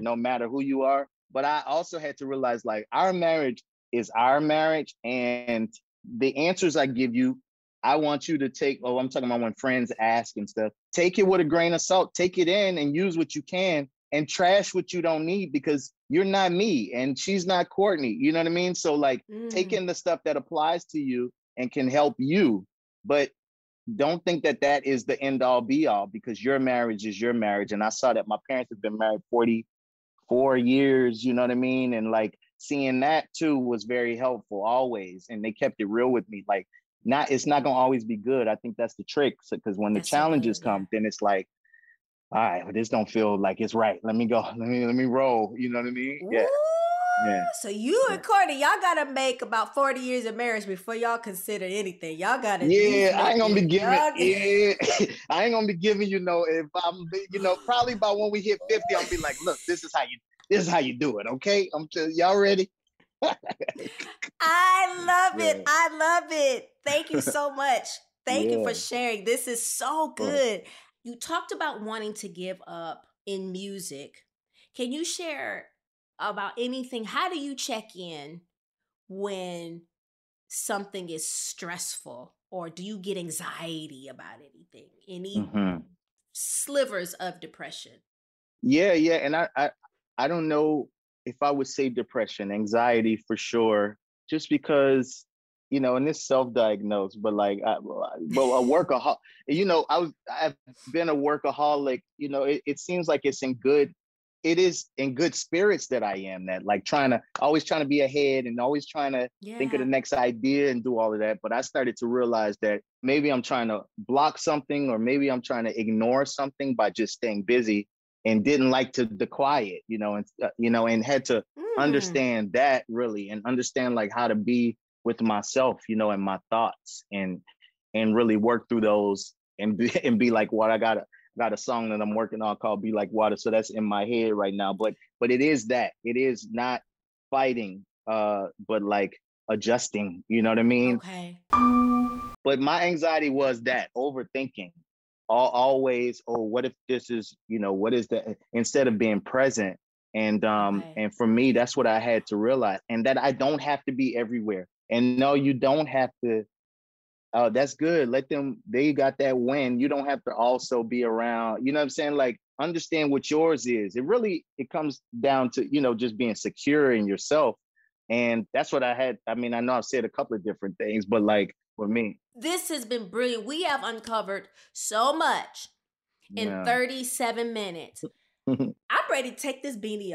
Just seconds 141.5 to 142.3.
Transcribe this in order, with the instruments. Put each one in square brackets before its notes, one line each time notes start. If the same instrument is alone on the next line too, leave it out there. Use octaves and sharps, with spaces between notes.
[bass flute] B3 [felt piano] D6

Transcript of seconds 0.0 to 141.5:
no matter who you are. But I also had to realize like our marriage is our marriage, and the answers I give you, I want you to take. Oh, I'm talking about when friends ask and stuff. Take it with a grain of salt. Take it in and use what you can, and trash what you don't need because you're not me and she's not Courtney. You know what I mean? So like, take Mm. in the stuff that applies to you and can help you, but don't think that that is the end all be all because your marriage is your marriage. And I saw that my parents have been married 44 years, you know what I mean? And like seeing that too was very helpful always. And they kept it real with me. Like, not it's not gonna always be good. I think that's the trick. Because when the That's so challenges good, come, then it's like, all right, well, this don't feel like it's right. Let me go. Let me let me roll. You know what I mean? Yeah. Ooh, Yeah. So you and Courtney, y'all gotta make about 40 years of marriage before y'all consider anything. Y'all gotta Yeah, I ain't gonna be giving. Yeah, I ain't gonna be giving. You know, if I'm, you know, probably by when we hit fifty, I'll be like, look, this is how you, this is how you do it. Okay, I'm y'all ready? I love it. I love it. Thank you so much. Thank you for sharing. This is so good. You talked about wanting to give up in music. Can you share about anything? How do you check in when something is stressful or do you get anxiety about anything? Any Mhm. slivers of depression? Yeah, yeah, and I, I, I don't know if I would say depression, anxiety for sure, just because you know, and this self-diagnosed, but like, I, but a workaholic, you know, I was, I've been a workaholic. You know, it, it seems like it's in good, it is in good spirits that I am. That like trying to, always trying to be ahead and always trying to Yeah. think of the next idea and do all of that. But I started to realize that maybe I'm trying to block something, or maybe I'm trying to ignore something by just staying busy and didn't like to the quiet, you know, and uh, you know, and had to Mm. understand that really and understand like how to be with myself, you know, and my thoughts and and really work through those and be and be like what I got a got a song that I'm working on called Be Like Water. So that's in my head right now. But but it is that. It is not fighting, uh, but like adjusting, you know what I mean? Okay.